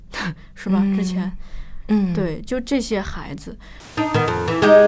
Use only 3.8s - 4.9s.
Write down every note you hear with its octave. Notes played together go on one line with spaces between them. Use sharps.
D4 D#4
D#3 B3
F2
E3
G#3 D#4 G4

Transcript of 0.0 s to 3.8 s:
是吧？之前，嗯，对，就这些孩子，